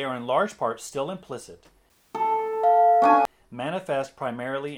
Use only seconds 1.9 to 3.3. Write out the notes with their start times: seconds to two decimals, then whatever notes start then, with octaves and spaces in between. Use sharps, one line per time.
2.15 A4
2.64 F5
3.02 C#4 D4 G#5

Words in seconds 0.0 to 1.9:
are in large part still implicit,